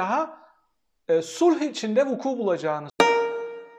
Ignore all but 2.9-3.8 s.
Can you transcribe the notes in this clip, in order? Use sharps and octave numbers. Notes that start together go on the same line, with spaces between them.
A#4